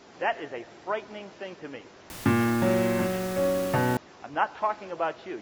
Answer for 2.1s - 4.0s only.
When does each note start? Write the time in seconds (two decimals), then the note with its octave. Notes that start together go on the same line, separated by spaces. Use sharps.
2.26 A#2
2.62 F#3
2.99 F#3
3.36 C#4
3.74 B2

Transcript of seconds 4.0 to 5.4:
I'm not talking about you.